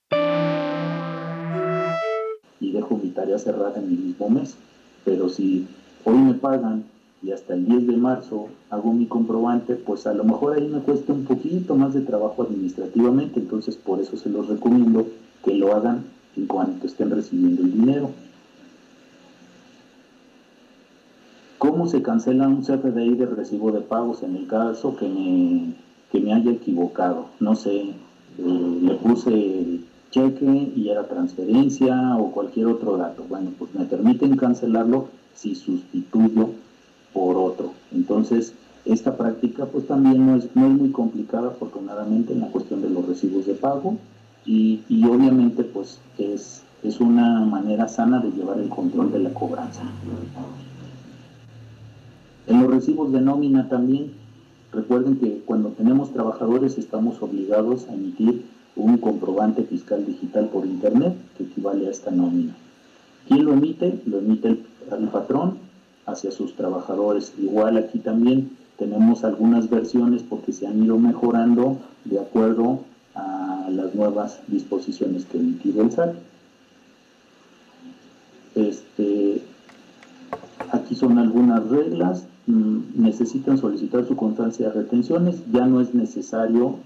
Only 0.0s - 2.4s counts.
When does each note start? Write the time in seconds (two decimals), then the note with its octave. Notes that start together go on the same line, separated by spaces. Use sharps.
0.13 E3 C4 D4 D5
1.52 F#4 E5
2.02 A4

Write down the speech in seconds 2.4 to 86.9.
y dejo mi tarea cerrada en mi mismo mes. Pero si hoy me pagan y hasta el 10 de marzo hago mi comprobante, pues a lo mejor ahí me cuesta un poquito más de trabajo administrativamente, entonces por eso se los recomiendo que lo hagan en cuanto estén recibiendo el dinero. ¿Cómo se cancela un CFDI de recibo de pagos en el caso que me, que me haya equivocado? No sé, eh, le puse cheque y era transferencia o cualquier otro dato. Bueno, pues me permiten cancelarlo si sustituyo por otro. Entonces, esta práctica pues también no es, no es muy complicada afortunadamente en la cuestión de los recibos de pago y, y obviamente pues es, es una manera sana de llevar el control de la cobranza. En los recibos de nómina también, recuerden que cuando tenemos trabajadores estamos obligados a emitir un comprobante fiscal digital por Internet que equivale a esta nómina. ¿Quién lo emite? Lo emite el, patrón hacia sus trabajadores. Igual aquí también tenemos algunas versiones porque se han ido mejorando de acuerdo a las nuevas disposiciones que emitió el SAT. Este, aquí son algunas reglas Mm, necesitan solicitar su constancia de retenciones, ya no es necesario